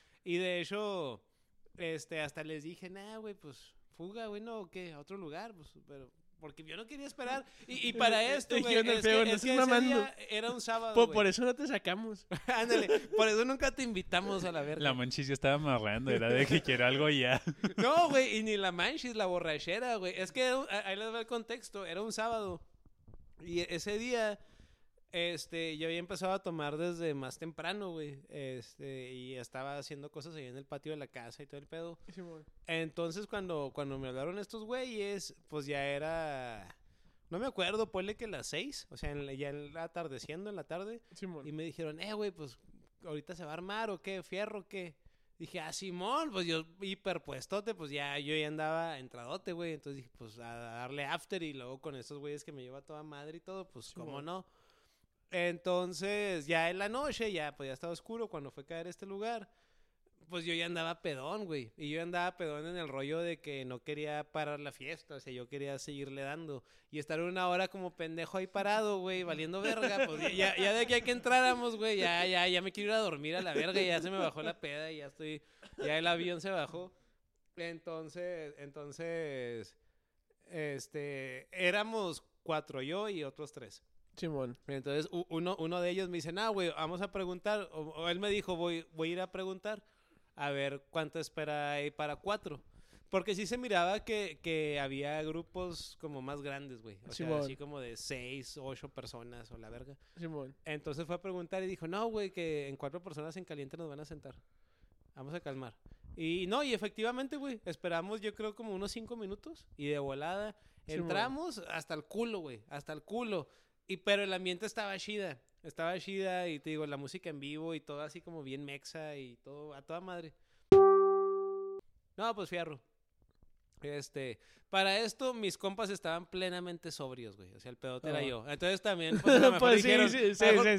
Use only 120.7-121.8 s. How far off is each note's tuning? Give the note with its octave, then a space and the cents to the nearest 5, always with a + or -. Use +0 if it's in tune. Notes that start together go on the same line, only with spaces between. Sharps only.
G4 -10